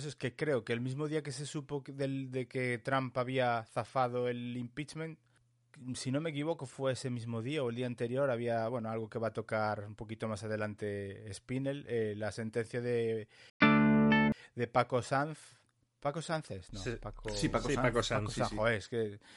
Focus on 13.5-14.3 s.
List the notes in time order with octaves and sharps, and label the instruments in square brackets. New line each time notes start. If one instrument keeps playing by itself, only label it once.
[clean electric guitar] D2 D3 A3 D4 D5
A4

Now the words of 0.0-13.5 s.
eso es que creo que el mismo día que se supo del- de que Trump había zafado el impeachment, si no me equivoco, fue ese mismo día o el día anterior, había, bueno, algo que va a tocar un poquito más adelante Spinel, eh, la sentencia de,